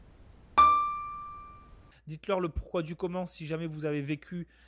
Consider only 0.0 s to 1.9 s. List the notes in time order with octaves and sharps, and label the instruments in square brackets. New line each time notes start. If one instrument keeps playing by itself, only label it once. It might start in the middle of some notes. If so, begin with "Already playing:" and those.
[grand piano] D6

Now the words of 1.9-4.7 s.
Dites-leur le pourquoi du comment si jamais vous avez vécu